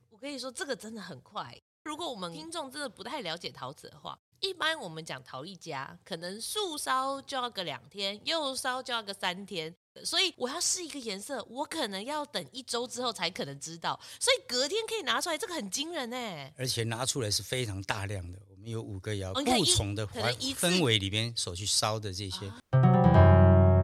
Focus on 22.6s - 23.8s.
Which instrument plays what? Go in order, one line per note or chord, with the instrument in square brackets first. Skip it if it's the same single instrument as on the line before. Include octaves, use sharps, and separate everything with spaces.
[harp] C3
F#3
G3
E2
F#2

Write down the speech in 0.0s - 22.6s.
我跟你说，这个真的很快。如果我们听众真的不太了解陶瓷的话，一般我们讲陶艺家，可能素烧就要个两天，釉烧就要个三天。所以我要试一个颜色，我可能要等一周之后才可能知道。所以隔天可以拿出来，这个很惊人哎！而且拿出来是非常大量的。我们有五个窑，不同的环氛围里边所去烧的这些。